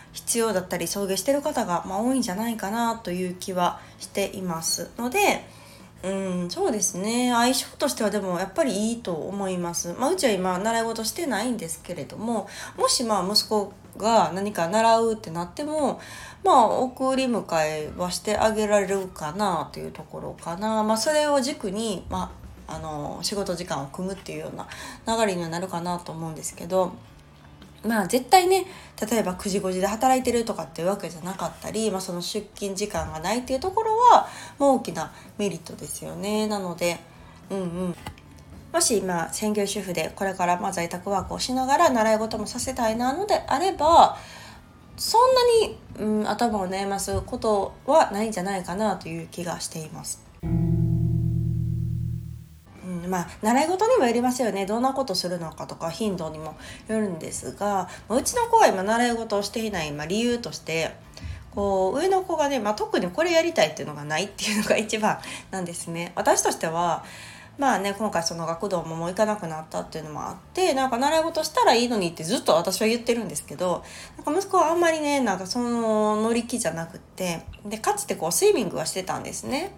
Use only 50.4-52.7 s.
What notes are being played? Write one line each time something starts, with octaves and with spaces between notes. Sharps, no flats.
D#1 B1 E3 F3